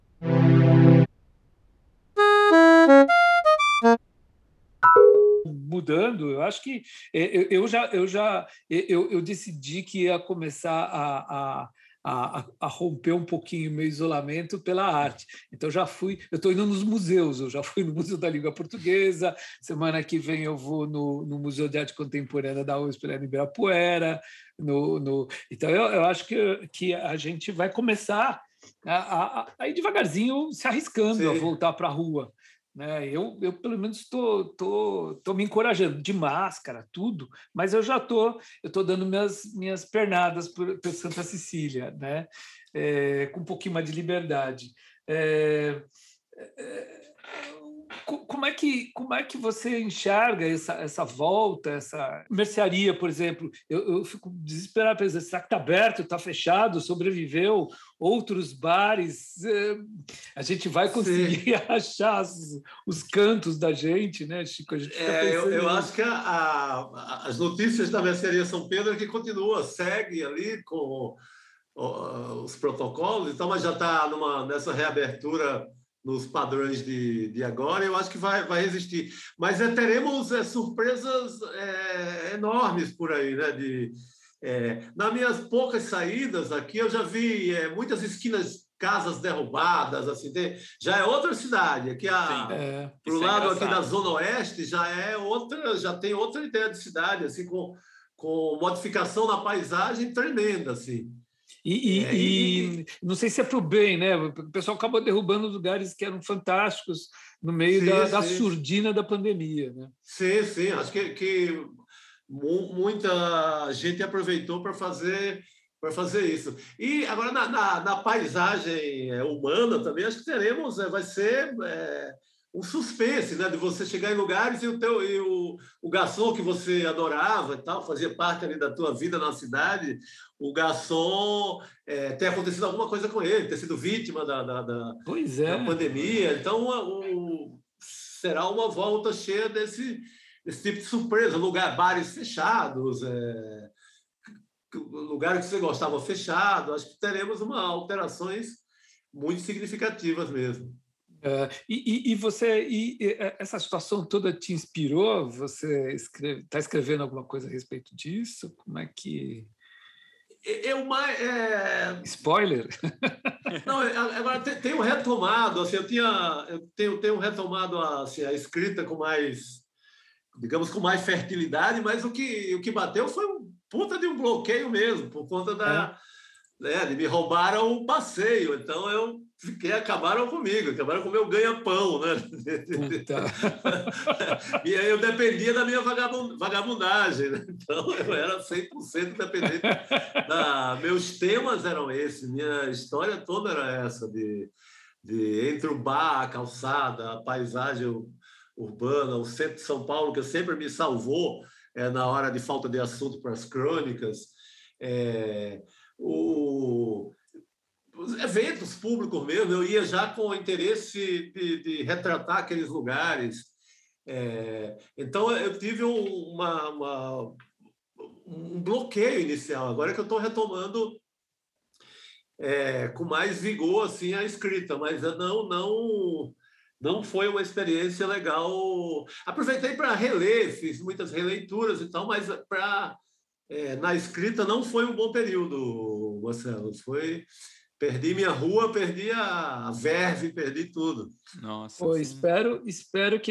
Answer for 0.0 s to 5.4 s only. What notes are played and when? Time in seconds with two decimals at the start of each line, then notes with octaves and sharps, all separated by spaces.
0.20 C3 E3
2.18 G#4
2.52 E4
2.88 C#4
3.09 F5
3.45 D#5
3.59 D6
3.84 A#3
4.83 B5 E6 F#6
4.96 G#4 A#4 B4
5.14 G#4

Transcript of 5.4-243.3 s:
mudando. Eu acho que é, eu, eu já, eu já eu, eu, decidi que ia começar a, a, a, romper um pouquinho meu isolamento pela arte. Então já fui, eu estou indo nos museus, eu já fui no Museu da Língua Portuguesa, semana que vem eu vou no, no Museu de Arte Contemporânea da USP lá em Ibirapuera. No, no, então eu, eu acho que, que a gente vai começar aí devagarzinho se arriscando Sim. a voltar para a rua. Né? Eu, eu, pelo menos, estou tô, tô, tô me encorajando, de máscara, tudo, mas eu já estou eu tô dando minhas, minhas pernadas por, por Santa Cecília, né? É, com um pouquinho mais de liberdade. É, é, como é que como é que você enxerga essa, essa volta, essa mercearia, por exemplo? Eu, eu fico desesperado pensando, será que está aberto, está fechado, sobreviveu? Outros bares, eh, a gente vai conseguir Sim. achar os, os, cantos da gente, né, Chico? É, eu, eu acho que a, a, as notícias da mercearia São Pedro é que continua, segue ali com os protocolos, então, mas já está nessa reabertura nos padrões de, de agora, eu acho que vai, vai existir. Mas é, teremos é, surpresas é, enormes por aí, né? De, é, nas minhas poucas saídas aqui, eu já vi é, muitas esquinas, casas derrubadas, assim, tem, já é outra cidade. Aqui a, é, pro é lado aqui da Zona Oeste já é outra, já tem outra ideia de cidade, assim, com, com modificação na paisagem tremenda, assim. E, é, e, e, não sei se é para o bem, né? O pessoal acabou derrubando lugares que eram fantásticos no meio sim, da, da, surdina da pandemia. Né? Sim, sim. Acho que, que muita gente aproveitou para fazer para fazer isso. E agora na, na, na, paisagem é, humana também acho que teremos, é, vai ser é, um suspense, né? De você chegar em lugares e o teu e o, o garçom que você adorava e tal, fazia parte ali da tua vida na cidade, o garçom é, ter acontecido alguma coisa com ele, ter sido vítima da, da, da, é. da pandemia. Então, o, será uma volta cheia desse, desse tipo de surpresa, lugar, bares fechados, é, lugares que você gostava fechado. Acho que teremos uma alterações muito significativas mesmo. Uh, e, e, você, e, e, essa situação toda te inspirou? Você está escrevendo alguma coisa a respeito disso? Como é que eu mais é... spoiler não é, agora tenho retomado assim eu tinha eu tenho, tenho retomado a, assim, a escrita com mais digamos com mais fertilidade mas o que o que bateu foi um puta de um bloqueio mesmo por conta da é. né, me roubaram o passeio então eu fiquei, acabaram comigo, acabaram com o meu ganha-pão, né? e aí eu dependia da minha vagabundagem, né? Então eu era 100% dependente. Da... Meus temas eram esses, minha história toda era essa, de, de entre o bar, a calçada, a paisagem urbana, o centro de São Paulo, que sempre me salvou é, na hora de falta de assunto para as crônicas. É, o eventos públicos mesmo, eu ia já com o interesse de, de retratar aqueles lugares. É, então, eu tive uma, uma, um bloqueio inicial. Agora que eu estou retomando é, com mais vigor assim, a escrita, mas não, não, não foi uma experiência legal. Aproveitei para reler, fiz muitas releituras e tal, mas para é, na escrita não foi um bom período, Marcelo. Foi Perdi minha rua, perdi a verve, perdi tudo. Nossa. Pô, espero, espero que